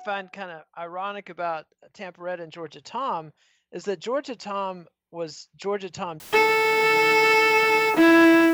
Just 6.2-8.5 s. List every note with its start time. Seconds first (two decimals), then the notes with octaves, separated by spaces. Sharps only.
6.33 A4
7.96 E4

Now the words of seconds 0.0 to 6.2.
find kind of ironic about Tampa Red and Georgia Tom is that Georgia Tom was Georgia Tom